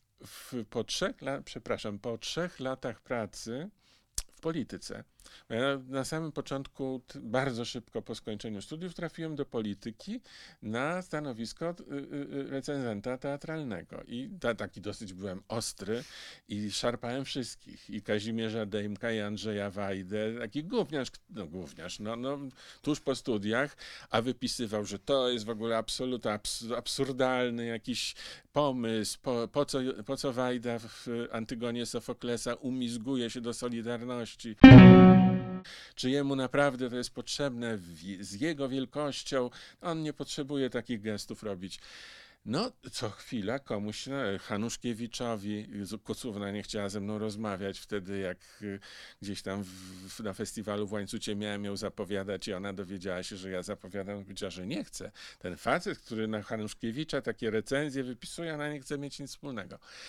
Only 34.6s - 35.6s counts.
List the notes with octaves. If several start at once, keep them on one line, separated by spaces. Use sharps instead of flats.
C4
B2
F#3